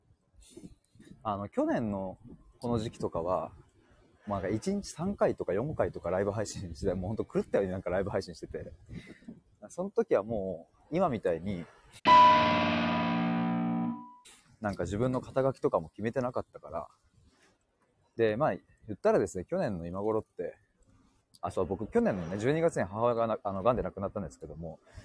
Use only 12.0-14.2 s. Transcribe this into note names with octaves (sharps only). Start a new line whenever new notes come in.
A#3 D4 D#5 B5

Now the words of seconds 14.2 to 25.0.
なんか自分の肩書きとかも決めてなかったから、で、まあ、言ったらですね、去年の今頃って、あ、そう、僕、去年のね、12月に母親がな、あの、癌で亡くなったんですけども、